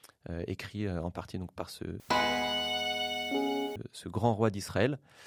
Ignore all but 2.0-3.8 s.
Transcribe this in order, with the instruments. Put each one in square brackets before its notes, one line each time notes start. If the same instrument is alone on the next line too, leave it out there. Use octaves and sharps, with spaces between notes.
[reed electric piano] D#2 [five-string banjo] G#3 B4 [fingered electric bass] B3 [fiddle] F#5
[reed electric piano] C#4 G#4